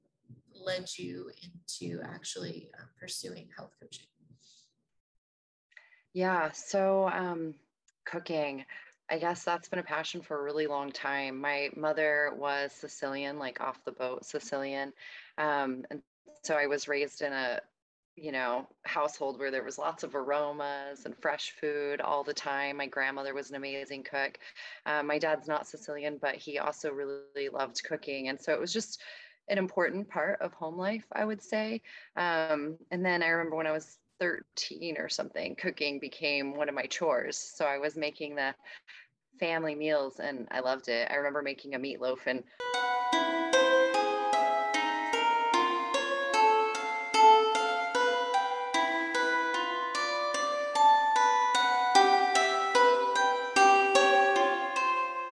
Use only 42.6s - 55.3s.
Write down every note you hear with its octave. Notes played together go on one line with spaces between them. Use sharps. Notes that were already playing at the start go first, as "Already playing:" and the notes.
Already playing: B4
F#5
E4
C5
G#4
E5
D#4
A#4
F4
C#5
A4
F5
A4
F5
B4
G5
E4
B4
F4
D5
D5
A5
B4
F#5
G4
E5
B4
G5
G4
C#5
F4
C5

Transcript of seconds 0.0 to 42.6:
led you into actually um, pursuing health coaching? Yeah, so um, cooking, I guess that's been a passion for a really long time. My mother was Sicilian, like off the boat Sicilian. Um, and so I was raised in a you know household where there was lots of aromas and fresh food all the time my grandmother was an amazing cook um, my dad's not sicilian but he also really loved cooking and so it was just an important part of home life, I would say. Um, and then I remember when I was 13 or something, cooking became one of my chores. So I was making the family meals and I loved it. I remember making a meatloaf and